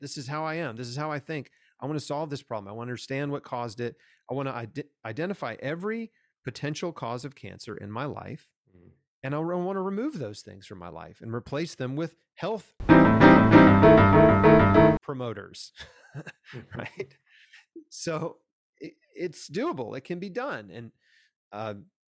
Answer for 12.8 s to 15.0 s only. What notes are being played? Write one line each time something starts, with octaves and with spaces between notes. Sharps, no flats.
E3 G3 C4 D#4
A2
E3 G3 C4 D#4
A2
E3 G3 C4 D#4
G2
D#3 A3 E4
G2
D#3 A3 E4
G2
D#3 A3 E4
G2
D#3 A3 E4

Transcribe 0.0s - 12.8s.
This is how I am. This is how I think. I want to solve this problem. I want to understand what caused it. I want to ide- identify every potential cause of cancer in my life. Mm-hmm. And I want to remove those things from my life and replace them with health